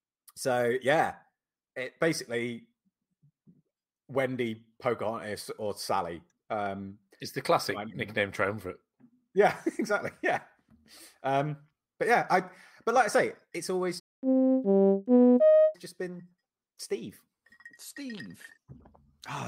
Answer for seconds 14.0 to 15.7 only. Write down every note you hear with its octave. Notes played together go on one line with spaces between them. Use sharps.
C4
G3
B3
D#5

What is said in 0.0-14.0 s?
so yeah, it basically Wendy, Pocahontas, or Sally. Um, It's the classic Right. nickname triumvirate. yeah, exactly. Yeah. Um, but yeah, I. But like I say, it's always